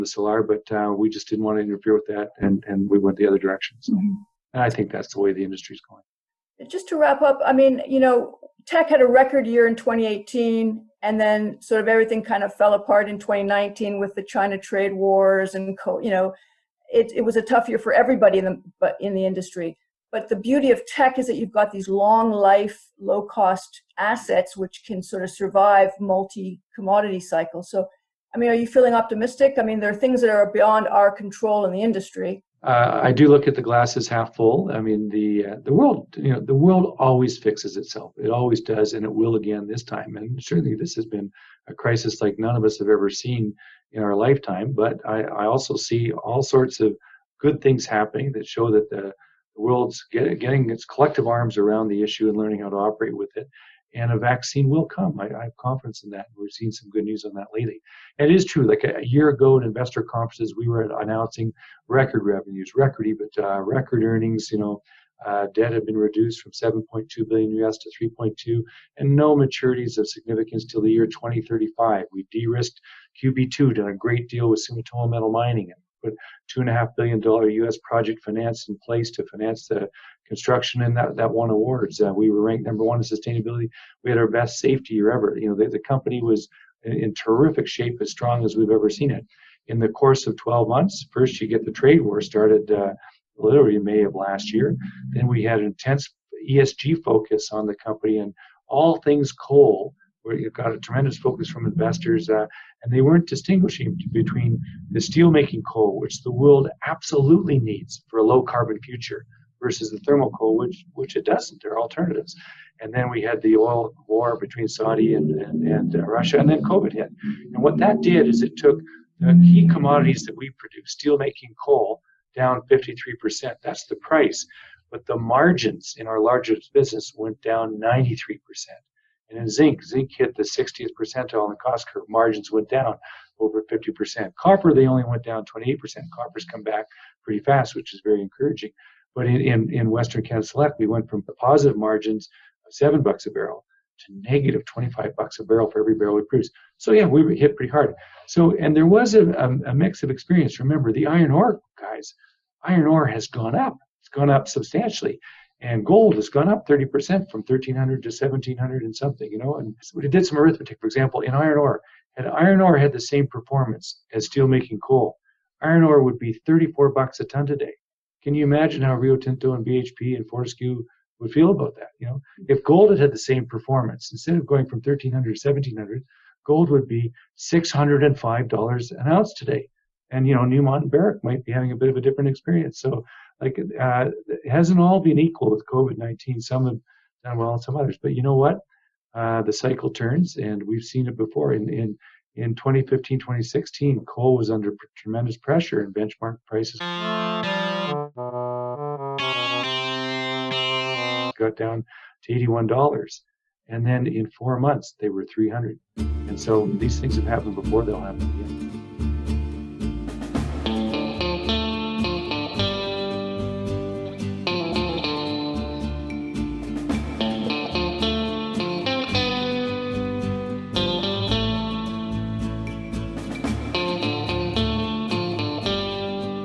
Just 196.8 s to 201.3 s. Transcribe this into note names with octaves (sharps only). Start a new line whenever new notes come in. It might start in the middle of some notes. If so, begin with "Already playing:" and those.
Already playing: F3
A3
F3 G3
D3
B2
B2
D3
C#3
C3 C#4
B2
B2
C3 C4
C4
B2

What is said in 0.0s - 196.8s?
Salar, but uh, we just didn't want to interfere with that, and and we went the other direction. So, mm-hmm. and I think that's the way the industry's going. Just to wrap up, I mean, you know, Teck had a record year in 2018 and then sort of everything kind of fell apart in 2019 with the China trade wars and co- you know it, it was a tough year for everybody in the but in the industry but the beauty of Teck is that you've got these long life low cost assets which can sort of survive multi commodity cycles so i mean are you feeling optimistic i mean there are things that are beyond our control in the industry uh, I do look at the glass as half full. I mean, the uh, the world, you know, the world always fixes itself. It always does, and it will again this time. And certainly, this has been a crisis like none of us have ever seen in our lifetime. But I, I also see all sorts of good things happening that show that the, the world's get, getting its collective arms around the issue and learning how to operate with it and a vaccine will come. I, I, have confidence in that. We've seen some good news on that lately. And it is true. Like a, a year ago at investor conferences, we were announcing record revenues, record EBITDA, record earnings. You know, uh, debt had been reduced from 7.2 billion US to 3.2, and no maturities of significance till the year 2035. We de-risked QB2, done a great deal with Sumitomo Metal Mining, and put two and a half billion dollar U.S. project finance in place to finance the construction, and that that won awards. Uh, we were ranked number one in sustainability. We had our best safety year ever. You know, the, the company was in, in terrific shape, as strong as we've ever seen it. In the course of 12 months, first you get the trade war started. Uh, literally May of last year. Then we had an intense ESG focus on the company and all things coal where you got a tremendous focus from investors, uh, and they weren't distinguishing between the steelmaking coal, which the world absolutely needs for a low carbon future, versus the thermal coal, which which it doesn't. There are alternatives. And then we had the oil war between Saudi and, and, and uh, Russia, and then COVID hit. And what that did is it took the key commodities that we produce, steelmaking coal, down 53%. That's the price. But the margins in our largest business went down 93%. And in zinc, zinc hit the 60th percentile on the cost curve. Margins went down over 50%. Copper, they only went down 28%. Copper's come back pretty fast, which is very encouraging. But in, in, in Western Canada Select, we went from positive margins of seven bucks a barrel to negative 25 bucks a barrel for every barrel we produce. So yeah, we were hit pretty hard. So, and there was a, a, a mix of experience. Remember, the iron ore guys, iron ore has gone up. It's gone up substantially and gold has gone up 30% from 1300 to 1700 and something you know and we did some arithmetic. For example in iron ore had iron ore had the same performance as steelmaking coal iron ore would be 34 bucks a ton today. Can you imagine how rio tinto and bhp and fortescue would feel about that you know? If gold had had the same performance instead of going from 1300 to 1700 gold would be $605 an ounce today. And you know newmont and barrick might be having a bit of a different experience. So like uh, it hasn't all been equal with COVID nineteen. Some have done well, and some others. But you know what? Uh, the cycle turns, and we've seen it before. In in in 2015, 2016, coal was under tremendous pressure, and benchmark prices